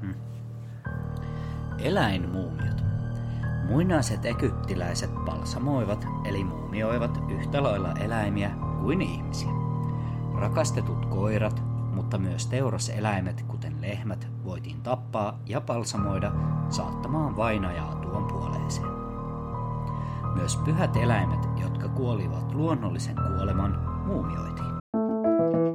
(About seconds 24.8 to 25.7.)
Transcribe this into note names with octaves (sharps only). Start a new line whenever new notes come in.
A3
A3
E4
E3
E3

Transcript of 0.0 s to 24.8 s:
Hmm. Eläinmuumiot. Muinaiset egyptiläiset palsamoivat eli muumioivat yhtä lailla eläimiä kuin ihmisiä. Rakastetut koirat, mutta myös teuraseläimet, kuten lehmät, voitiin tappaa ja palsamoida saattamaan vainajaa tuon puoleeseen. Myös pyhät eläimet, jotka kuolivat luonnollisen kuoleman, muumioitiin.